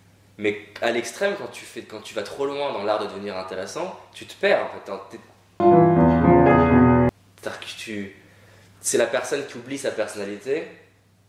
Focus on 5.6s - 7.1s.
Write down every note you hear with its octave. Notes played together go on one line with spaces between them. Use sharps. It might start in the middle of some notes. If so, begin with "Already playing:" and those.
Already playing: G2 F4
E3
E2
C#3 F3
E2 G#4
B2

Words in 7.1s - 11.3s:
Tu, c'est la personne qui oublie sa personnalité